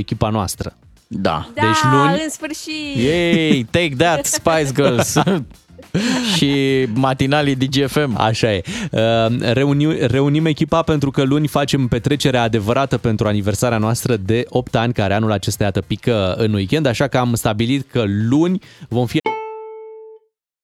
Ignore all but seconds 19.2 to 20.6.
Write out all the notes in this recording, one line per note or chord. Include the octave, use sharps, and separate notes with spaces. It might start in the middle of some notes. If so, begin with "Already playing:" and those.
A4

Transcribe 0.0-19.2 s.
echipa noastră. Da. Da, Deci luni- în sfârșit! Yay, take that, Spice Girls! și matinalii DGFM. Așa e. Uh, Reunim, reunim echipa pentru că luni facem petrecerea adevărată pentru aniversarea noastră de 8 ani, care anul acesta iată pică în weekend, așa că am stabilit că luni vom fi